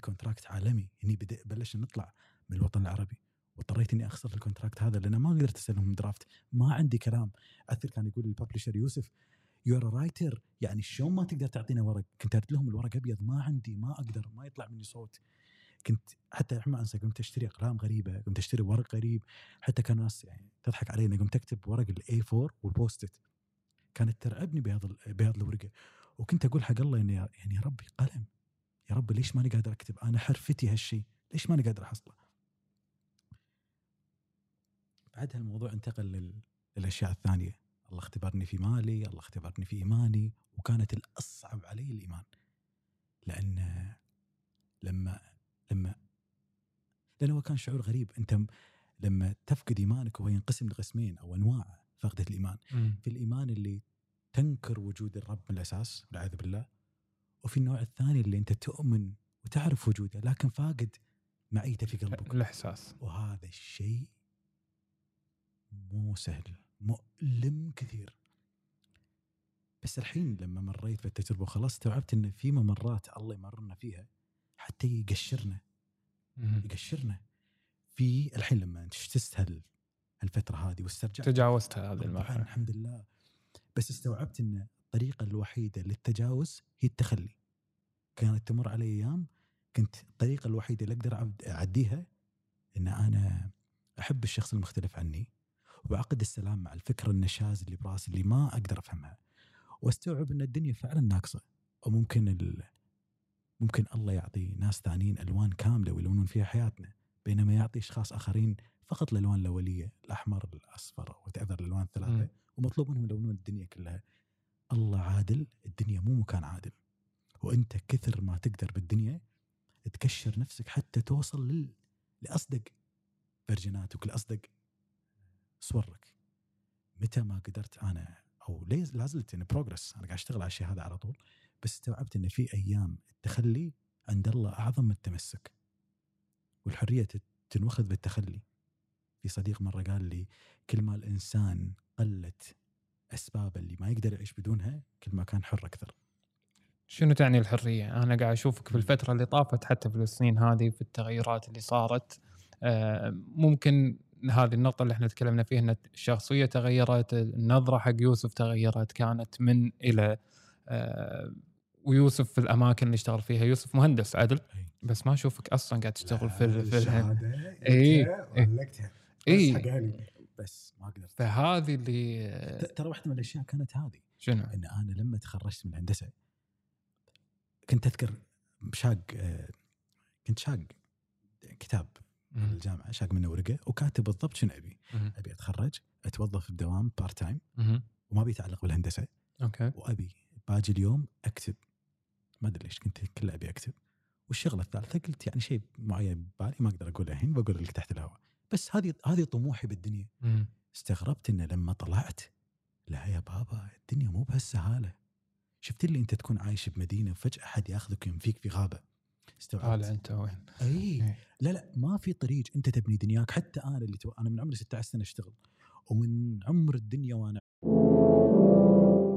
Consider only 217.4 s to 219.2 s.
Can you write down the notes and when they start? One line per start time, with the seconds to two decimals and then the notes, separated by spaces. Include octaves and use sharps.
217.63 F2 C#3 E3 A3 C#4
218.29 F2 C#3 E3 G3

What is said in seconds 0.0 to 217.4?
contract عالمي. هني بدأ بلش نطلع من الوطن العربي واضطريت إني أخسر ال contract هذا لأن ما قدرت أسلمهم draft ما عندي كلام. أثر كان يقول ال publisher يوسف you're a writer يعني شلون ما تقدر تعطينا ورق؟ كنت أرد لهم الورق أبيض ما عندي ما أقدر ما يطلع مني صوت. كنت حتى ما أنسى قمت أشتري أقلام غريبة قمت أشتري ورق غريب. حتى كان ناس يعني تضحك علي اني قمت أكتب ورق الاي 4 والبوستت كانت ترعبني بهذا بهذه الورقة. وكنت أقول حق الله يا- يعني يا ربي قلم. يا رب ليش ماني قادر أكتب؟ أنا حرفتي هالشيء ليش ماني قادر أحصله؟ بعدها الموضوع انتقل لل... للأشياء الثانية. الله اختبرني في مالي الله اختبرني في إيماني وكانت الأصعب علي الإيمان. لأن لما لما لأنه هو كان شعور غريب. أنت م- لما تفقد إيمانك هو ينقسم لقسمين أو أنواع فقدة الإيمان. مم. في الإيمان اللي تنكر وجود الرب من الأساس والعياذ بالله وفي النوع الثاني اللي أنت تؤمن وتعرف وجوده لكن فاقد معيته في قلبك. الإحساس. وهذا الشيء مو سهل. مؤلم كثير. بس الحين لما مريت بالتجربة وخلاص استوعبت إن في ممرات الله يمرنا فيها حتى يقشرنا. يقشرنا. في الحين لما اجتزت هال الفترة هذه واسترجعت. تجاوزت هذه المرحلة. الحمد لله. بس استوعبت إن الطريقة الوحيدة للتجاوز هي التخلي. كانت تمر علي أيام كنت الطريقة الوحيدة اللي أقدر أعديها إن أنا أحب الشخص المختلف عني. وأعقد السلام مع الفكرة النشاز اللي براسي اللي ما أقدر أفهمها. وأستوعب أن الدنيا فعلا ناقصة وممكن ال... ممكن الله يعطي ناس ثانيين ألوان كاملة ويلونون فيها حياتنا بينما يعطي أشخاص آخرين فقط الألوان الأولية الأحمر الأصفر وتعذر الألوان الثلاثة. ومطلوب منهم يلونون الدنيا كلها. الله عادل الدنيا مو مكان عادل. وأنت كثر ما تقدر بالدنيا تكشر نفسك حتى توصل لل... لأصدق فيرجناتك لأصدق صورك. متى ما قدرت أنا أو ليه لا زلت إن بروجرس أنا قاعد أشتغل على الشيء هذا على طول بس استوعبت إن في أيام التخلي عند الله أعظم من التمسك. والحرية تنوخذ بالتخلي. في صديق مرة قال لي كل ما الإنسان قلت أسباب اللي ما يقدر يعيش بدونها كل ما كان حر أكثر. شنو تعني الحرية؟ أنا قاعد أشوفك في الفترة اللي طافت حتى في السنين هذه في التغيرات اللي صارت آه، ممكن هذه النقطة اللي إحنا تكلمنا فيها إن الشخصية تغيرت، النظرة حق يوسف تغيرت، كانت من إلى آه، ويوسف في الأماكن اللي اشتغل فيها، يوسف مهندس عدل. بس ما أشوفك أصلا قاعد تشتغل في في ولقتها إيه. بس ما قدرت. فهذه اللي آه، ترى واحدة من الأشياء كانت هذه. شنو؟ إن أنا لما تخرجت من الهندسه كنت أذكر شاق آه، كنت شاق كتاب. من مم. الجامعة شاق منه ورقة وكاتب بالضبط شنو أبي. مم. أبي أتخرج أتوظف بدوام part time. وما بيتعلق بالهندسة. okay. وأبي باجي اليوم أكتب. ما أدري ليش كنت كله أبي أكتب. والشغلة الثالثة قلت يعني شيء معين ببالي ما أقدر أقوله الحين بقول لك تحت الهواء. بس هذه هذه طموحي بالدنيا. مم. استغربت إنه لما طلعت لا يا بابا الدنيا مو بهالسهالة. شفت اللي أنت تكون عايش بمدينة وفجأة أحد ياخذك وينفيك في غابة. استوعبت. طالع أنت وين؟ إي. إيه. لا لا ما في طريق أنت تبني دنياك. حتى أنا اللي تو... أنا من عمري 16 سنة أشتغل. ومن عمر الدنيا وأنا